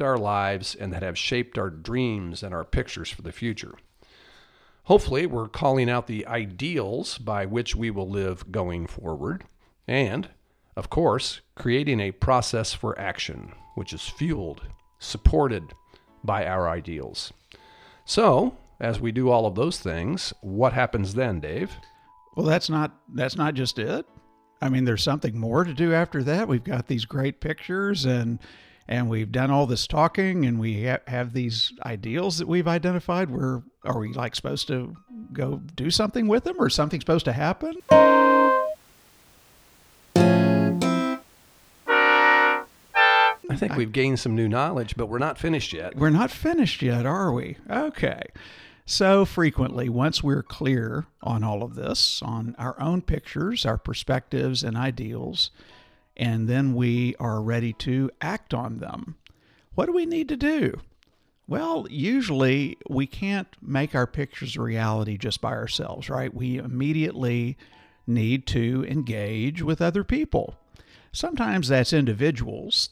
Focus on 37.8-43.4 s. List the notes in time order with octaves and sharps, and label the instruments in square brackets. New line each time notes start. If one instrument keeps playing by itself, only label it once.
[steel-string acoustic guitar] C#4 D#4 A#4 [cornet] C5 [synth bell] D#5
[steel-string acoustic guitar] A2 C#4 G#4 [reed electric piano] F3
[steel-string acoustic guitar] C4 E4
[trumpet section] C4 D4 F#4 A#4
A4 B4 D5 F5 G5 A5